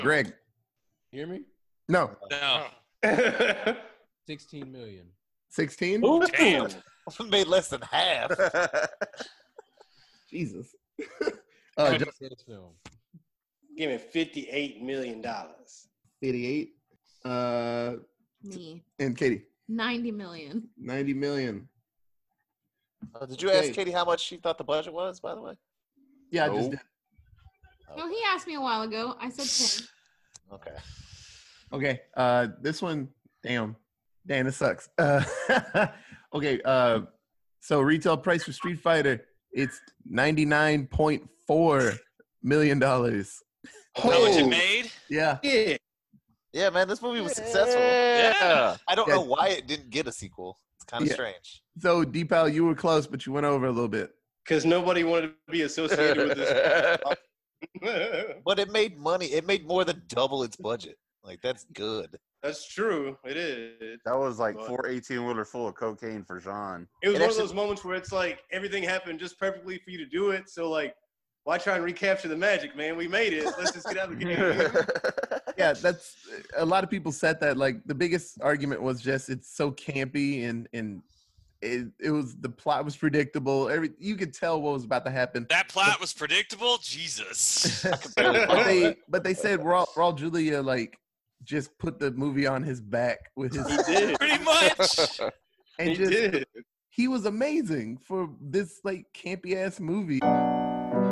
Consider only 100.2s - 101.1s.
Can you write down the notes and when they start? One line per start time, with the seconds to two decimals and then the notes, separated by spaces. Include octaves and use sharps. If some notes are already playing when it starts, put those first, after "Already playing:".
100.21 B2 F#3 B3 D4 F#5
100.91 B2 G3 B3